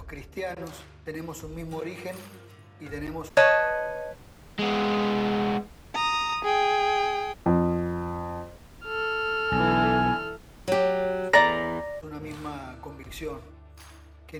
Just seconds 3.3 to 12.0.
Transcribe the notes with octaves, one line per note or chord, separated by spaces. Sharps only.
B4 C#5 D#5 A5
G#3 B3
A#5 D#6
G#4 G5
F2
A4 F6
B1 D3 E3 G#5
F#3 G4
E2 E3 D5 A#5 A#6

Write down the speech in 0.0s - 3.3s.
cristianos, tenemos un mismo origen y tenemos